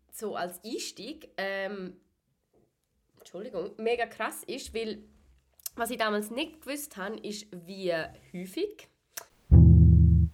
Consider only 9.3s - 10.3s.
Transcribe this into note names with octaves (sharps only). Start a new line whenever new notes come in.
D#2 G#2 B2 E3